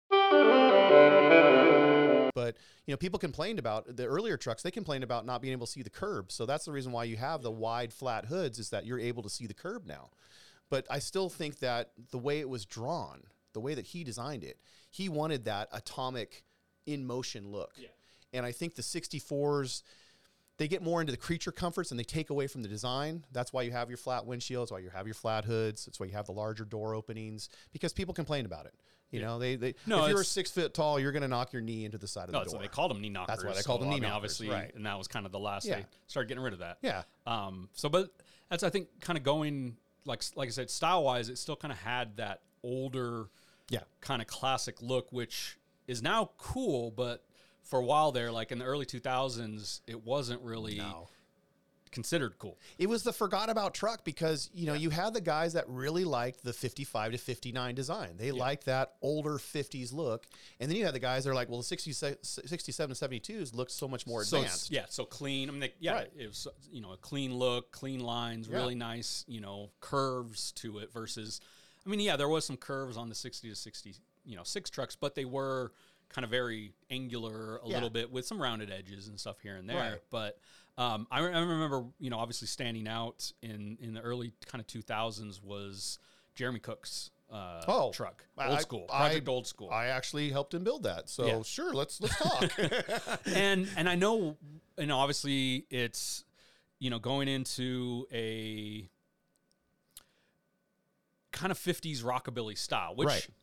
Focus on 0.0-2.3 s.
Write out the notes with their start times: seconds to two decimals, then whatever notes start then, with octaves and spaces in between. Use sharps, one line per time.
0.12 G4
0.32 D4
0.44 A3
0.51 C4
0.70 G3
0.90 D3
1.10 G3
1.21 D3
1.30 E3
1.41 D3
1.50 C3
1.63 E3
1.69 D3
2.08 C3